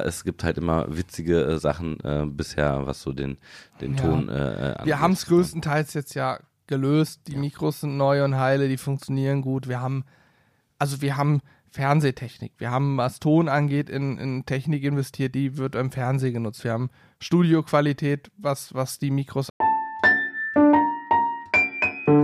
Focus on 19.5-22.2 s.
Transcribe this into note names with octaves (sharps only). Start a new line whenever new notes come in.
A5
A6
D4
A#5
A#5
D7
D#7
D3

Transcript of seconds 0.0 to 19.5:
es gibt halt immer witzige äh, Sachen äh, bisher, was so den, den Ja. Ton äh, äh, angeht. Wir haben es größtenteils jetzt ja gelöst. Die Mikros sind neu und heile, die funktionieren gut. Wir haben, also wir haben Fernsehtechnik. Wir haben, was Ton angeht, in, in Technik investiert, die wird im Fernsehen genutzt. Wir haben Studioqualität, was, was die Mikros